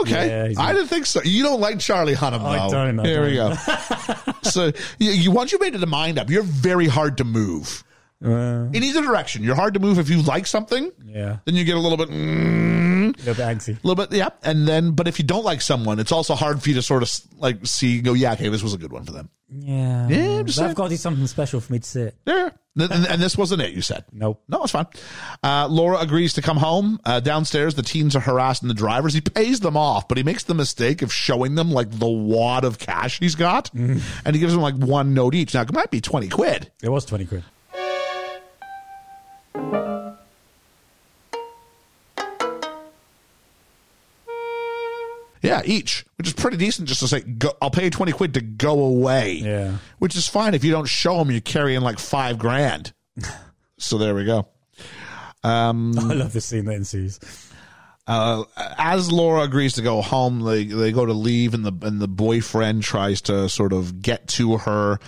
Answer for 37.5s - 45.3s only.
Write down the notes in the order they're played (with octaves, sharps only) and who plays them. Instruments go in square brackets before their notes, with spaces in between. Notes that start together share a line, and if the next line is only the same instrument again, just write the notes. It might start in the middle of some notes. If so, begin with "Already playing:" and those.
[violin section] F#4 C#5 D5
[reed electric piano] G5
[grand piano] D3 D#3 C4 [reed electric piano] G#4
[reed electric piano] G#3 D5 F5 [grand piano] A#4 D#5
[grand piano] E6
[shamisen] A#4
G4 G#4
E3 A#3 B4
D#4
[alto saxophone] A#4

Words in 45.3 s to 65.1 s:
Yeah, each, which is pretty decent just to say, go, I'll pay you 20 quid to go away. Yeah. Which is fine if you don't show them, you carry in like five grand. so there we go. I love this scene that ensues. uh, as Laura agrees to go home, they they go to leave, and the and the boyfriend tries to sort of get to her.